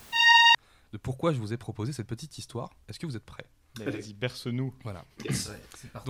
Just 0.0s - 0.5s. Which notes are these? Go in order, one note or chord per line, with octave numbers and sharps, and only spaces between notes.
A#5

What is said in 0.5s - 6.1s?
de pourquoi je vous ai proposé cette petite histoire. Est-ce que vous êtes prêts? Vas-y, berce-nous. Voilà. yes. Ouais, c'est parti.